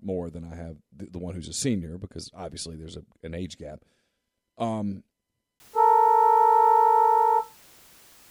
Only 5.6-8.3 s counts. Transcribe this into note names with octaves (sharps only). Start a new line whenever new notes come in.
A4 A#4